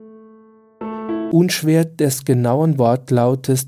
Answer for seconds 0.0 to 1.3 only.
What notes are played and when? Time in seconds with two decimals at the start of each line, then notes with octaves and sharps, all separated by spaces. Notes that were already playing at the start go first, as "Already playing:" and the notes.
Already playing: A3
0.81 A3 A4
1.09 E4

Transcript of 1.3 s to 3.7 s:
unschwer des genauen Wortlautes